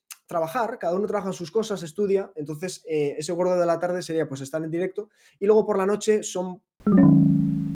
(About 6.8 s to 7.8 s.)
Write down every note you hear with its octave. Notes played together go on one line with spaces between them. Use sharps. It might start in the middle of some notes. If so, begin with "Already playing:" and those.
G#3
F#3
C#4
D#3